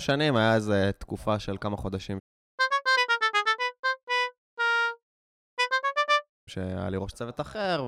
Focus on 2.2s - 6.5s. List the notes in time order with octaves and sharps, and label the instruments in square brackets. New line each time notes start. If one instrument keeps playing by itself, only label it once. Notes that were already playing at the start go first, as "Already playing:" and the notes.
[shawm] C5
C#5
C5
B4
A#4
A4
G#4
A4
B4
C5
B4
A#4
B4
C5
C#5
D5
D5